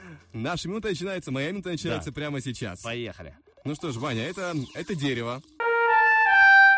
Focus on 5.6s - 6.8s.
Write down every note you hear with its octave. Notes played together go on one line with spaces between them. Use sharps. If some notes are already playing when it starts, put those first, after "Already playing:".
Already playing: A#4
A5
G5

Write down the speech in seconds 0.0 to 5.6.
Наша минута начинается, моя минута начинается Да. прямо сейчас. Поехали. Ну что ж, Ваня, это, это дерево.